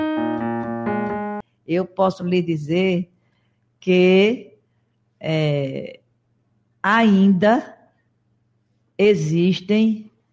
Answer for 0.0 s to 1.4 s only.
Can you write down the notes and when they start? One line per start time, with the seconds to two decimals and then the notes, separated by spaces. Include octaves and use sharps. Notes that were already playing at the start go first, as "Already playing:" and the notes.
Already playing: D#4
0.17 A#2
0.40 A#2
0.63 A#2
0.86 G#3
1.10 G#3